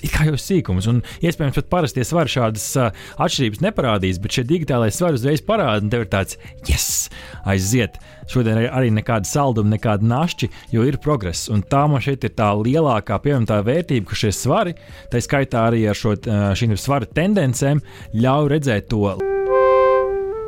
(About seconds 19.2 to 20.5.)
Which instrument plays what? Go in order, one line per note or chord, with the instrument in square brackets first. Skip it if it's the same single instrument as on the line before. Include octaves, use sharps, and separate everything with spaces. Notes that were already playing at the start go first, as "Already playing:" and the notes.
Already playing: [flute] G4
[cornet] C5
[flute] A4